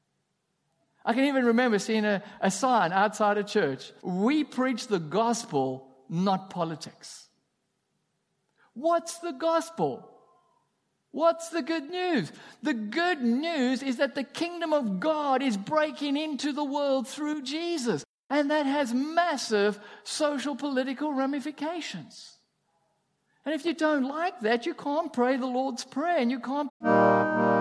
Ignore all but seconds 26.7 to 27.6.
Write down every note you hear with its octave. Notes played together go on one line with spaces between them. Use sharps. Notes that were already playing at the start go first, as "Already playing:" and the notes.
A#2 G3 A#3 D#4
A#2 G3 A#3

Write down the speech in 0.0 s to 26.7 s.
I can even remember seeing a, a sign outside a church. We preach the gospel, not politics. What's the gospel? What's the good news? The good news is that the kingdom of God is breaking into the world through Jesus. And that has massive social political ramifications. And if you don't like that, you can't pray the Lord's Prayer and you can't